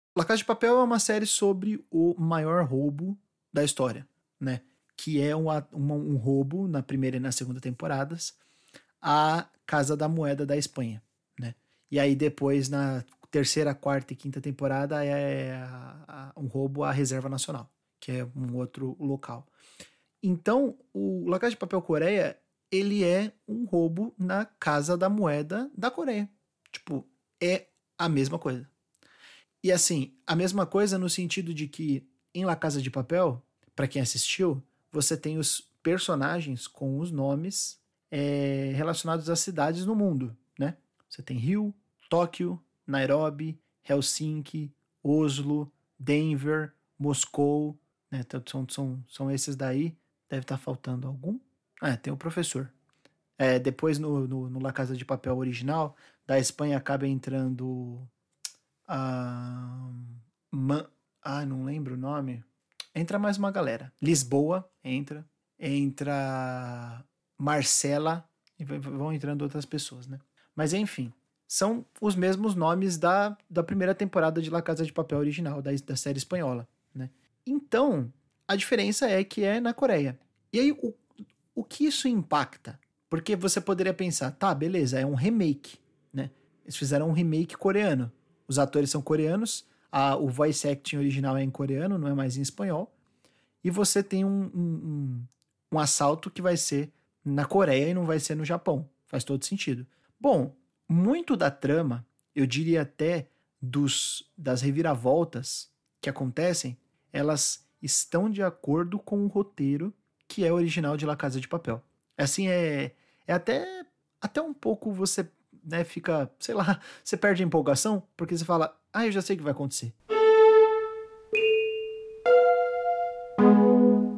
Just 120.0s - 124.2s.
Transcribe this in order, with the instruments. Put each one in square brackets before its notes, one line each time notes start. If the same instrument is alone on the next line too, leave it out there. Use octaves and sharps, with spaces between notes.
[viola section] A4
[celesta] A4 D#7 F7
[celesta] B4 [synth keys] F5
[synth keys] G#3 B3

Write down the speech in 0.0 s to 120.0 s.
La Casa de Papel é uma série sobre o maior roubo da história, né? Que é um, uma- um roubo na primeira e na segunda temporadas à Casa da Moeda da Espanha, né? E aí depois na terceira, quarta e quinta temporada é a- a- um roubo à Reserva Nacional, que é um outro local. Então, o La Casa de Papel Coreia, ele é um roubo na Casa da Moeda da Coreia. Tipo, é a mesma coisa. E assim, a mesma coisa no sentido de que em La Casa de Papel, pra quem assistiu, você tem os personagens com os nomes é, relacionados às cidades no mundo, né? Você tem Rio, Tóquio, Nairobi, Helsinki, Oslo, Denver, Moscou, né? Então, São, são, são esses daí. Deve estar faltando algum. Ah, tem o professor. É, depois no, no, no La Casa de Papel original, da Espanha acaba entrando. Ah, Man- ah, não lembro o nome. Entra mais uma galera. Lisboa entra. Entra Marcela. E vão entrando outras pessoas, né? Mas enfim, são os mesmos nomes da, da primeira temporada de La Casa de Papel original, da, da série espanhola, né? Então, a diferença é que é na Coreia. E aí, o, o que isso impacta? Porque você poderia pensar, tá, beleza, é um remake, né? Eles fizeram um remake coreano. Os atores são coreanos, a, o voice acting original é em coreano, não é mais em espanhol. E você tem um, um, um, assalto que vai ser na Coreia e não vai ser no Japão. Faz todo sentido. Bom, muito da trama, eu diria até dos das reviravoltas que acontecem, elas estão de acordo com o roteiro que é original de La Casa de Papel. Assim, é, é até, até um pouco você né, fica, sei lá, você perde a empolgação porque você fala, ah, eu já sei o que vai acontecer.